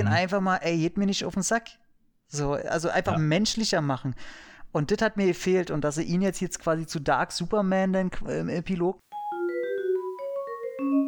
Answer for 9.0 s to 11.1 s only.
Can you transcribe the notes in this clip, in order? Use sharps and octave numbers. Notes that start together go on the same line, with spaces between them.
G#5
F4
B4
G4
F#4
B5
C#5
C#6
A#4
C5
C#4
D#5